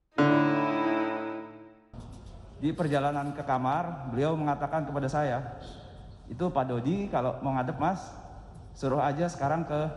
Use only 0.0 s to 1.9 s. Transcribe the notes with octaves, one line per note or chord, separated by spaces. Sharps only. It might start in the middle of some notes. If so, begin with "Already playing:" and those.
A2 D3 D#4 E4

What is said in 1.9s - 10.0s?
Di perjalanan ke kamar, beliau mengatakan kepada saya, "Itu Pak Dodi kalau mau ngadep Mas, suruh aja sekarang ke